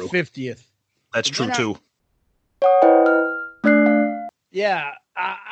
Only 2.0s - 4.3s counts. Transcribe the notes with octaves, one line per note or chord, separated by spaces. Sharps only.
C#5 F#5 D#6
E4 B4 C5 D#5 G5
F6
A3 D4 D5 F#6 C7
F5